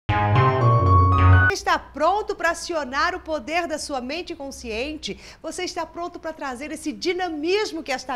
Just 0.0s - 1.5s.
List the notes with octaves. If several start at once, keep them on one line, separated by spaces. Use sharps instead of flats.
G#2 G#5
C3 C6
A#2 C#6
F#2
C#6
F2
F#2
D#6
F#2
F#6